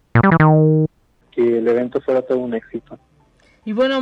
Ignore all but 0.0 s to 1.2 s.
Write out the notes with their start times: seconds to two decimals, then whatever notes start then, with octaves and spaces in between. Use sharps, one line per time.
0.15 A#2
0.23 G3
0.32 E3
0.40 D#3